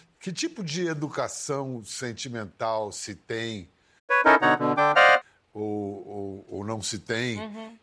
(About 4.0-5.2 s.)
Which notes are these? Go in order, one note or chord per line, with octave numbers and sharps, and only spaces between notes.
B4 C#5
C#4 D#4 E4 A4 A#4 D#5
B2 D3 D#4 C#5 F#5 A#5
B2 D3
D3 D4 G5 D6
C5 D5 D#5 F5 F#5 F6